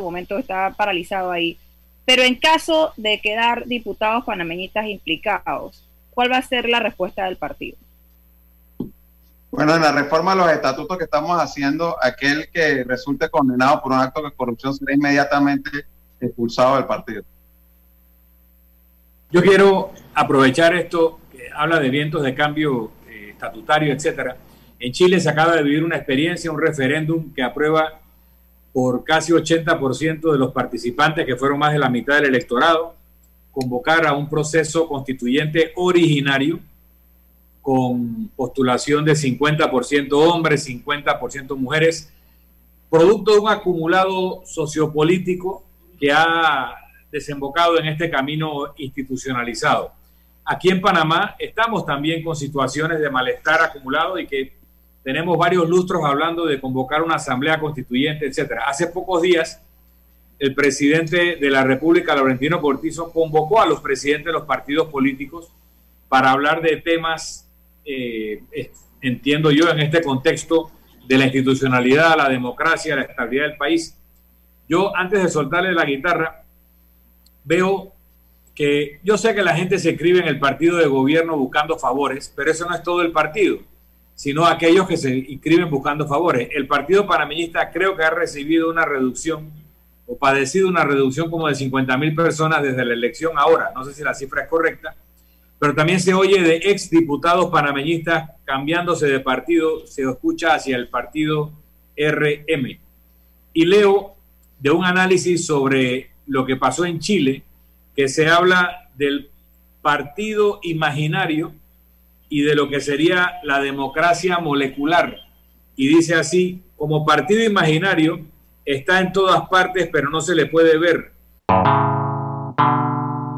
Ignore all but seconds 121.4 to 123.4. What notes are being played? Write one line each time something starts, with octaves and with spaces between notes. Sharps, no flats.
F#2 A2
A2 C#3
B2 D3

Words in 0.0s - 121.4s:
momento, está paralizado ahí. Pero en caso de quedar diputados panameñistas implicados, ¿cuál va a ser la respuesta del partido? Bueno, en la reforma de los estatutos que estamos haciendo, aquel que resulte condenado por un acto de corrupción será inmediatamente expulsado del partido. Yo quiero aprovechar esto, que habla de vientos de cambio eh, estatutario, etcétera, en Chile se acaba de vivir una experiencia, un referéndum que aprueba por casi 80% de los participantes, que fueron más de la mitad del electorado, convocar a un proceso constituyente originario con postulación de 50% hombres, 50% mujeres, producto de un acumulado sociopolítico que ha desembocado en este camino institucionalizado. Aquí en Panamá estamos también con situaciones de malestar acumulado y que tenemos varios lustros hablando de convocar una asamblea constituyente, etcétera. Hace pocos días, el presidente de la República, Laurentino Cortizo, convocó a los presidentes de los partidos políticos para hablar de temas, eh, entiendo yo, en este contexto de la institucionalidad, la democracia, la estabilidad del país. Yo, antes de soltarle la guitarra, veo que yo sé que la gente se escribe en el partido de gobierno buscando favores, pero eso no es todo el partido sino aquellos que se inscriben buscando favores. El Partido Panameñista creo que ha recibido una reducción o padecido una reducción como de 50 mil personas desde la elección ahora. No sé si la cifra es correcta, pero también se oye de ex diputados panameñistas cambiándose de partido, se escucha hacia el partido RM. Y leo de un análisis sobre lo que pasó en Chile, que se habla del partido imaginario y de lo que sería la democracia molecular. Y dice así, como partido imaginario, está en todas partes, pero no se le puede ver.